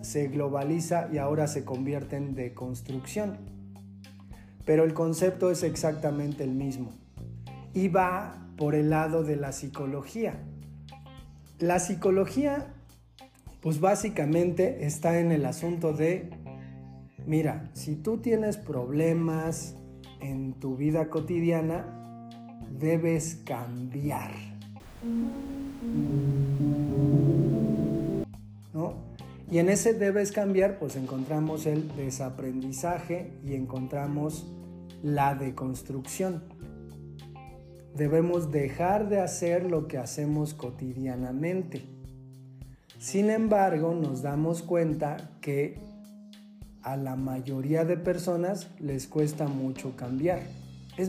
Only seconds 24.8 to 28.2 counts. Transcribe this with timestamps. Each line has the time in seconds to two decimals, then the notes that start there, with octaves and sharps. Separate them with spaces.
25.02 A#3
25.21 C#4
25.41 C#4
25.81 A#3
25.94 D3
26.06 C#3
26.60 D3
26.88 C#3
26.99 D3
27.12 E3
27.26 F3
27.38 G3
27.52 A3
27.65 D3
27.78 E3
28.08 G3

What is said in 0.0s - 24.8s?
se globaliza y ahora se convierte en deconstrucción. Pero el concepto es exactamente el mismo y va por el lado de la psicología. La psicología, pues básicamente está en el asunto de, mira, si tú tienes problemas, en tu vida cotidiana debes cambiar,